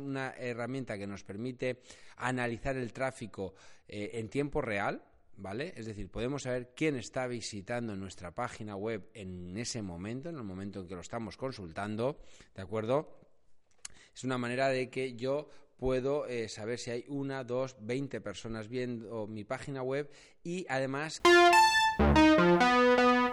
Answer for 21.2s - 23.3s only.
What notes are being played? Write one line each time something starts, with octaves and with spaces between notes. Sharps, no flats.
F4
A5
D2
D#4
F3
B3
B3